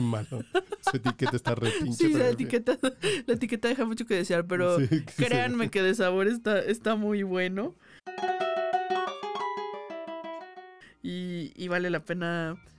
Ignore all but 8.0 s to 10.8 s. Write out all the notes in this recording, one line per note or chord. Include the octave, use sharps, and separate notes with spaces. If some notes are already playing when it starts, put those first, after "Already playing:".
F#4
F#4 G#5
F#5
F#4 E5
F#4
F#4 F#5
F#4
C#6
C#5 D6
G#4
C#6
G#4 B5
G#4
D5
E4
E4
E4
F#4
F#4